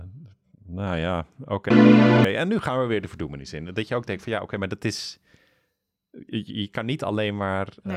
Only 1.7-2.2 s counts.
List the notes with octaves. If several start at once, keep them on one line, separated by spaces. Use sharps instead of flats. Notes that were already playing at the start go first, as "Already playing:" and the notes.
Already playing: B2 A3 D4 F4 B4